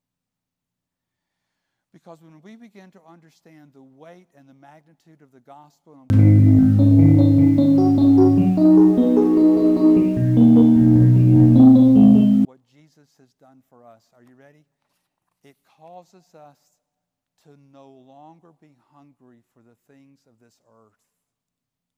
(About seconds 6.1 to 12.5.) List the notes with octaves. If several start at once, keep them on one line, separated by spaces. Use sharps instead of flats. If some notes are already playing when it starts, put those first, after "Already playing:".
Already playing: G#2 C4
D#3
D#3
G#2
C#4
D#3
C#4
D#3
C#4
F#4
C#4
F#4
F#3
D#4
G#4
B3
G#4
D#4
D#4
D#4
F#3
B2
A#3
A#3
B2
B2
F#3
B2
C4
C4
G#3
G#3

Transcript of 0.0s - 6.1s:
Because when we begin to understand the weight and the magnitude of the gospel and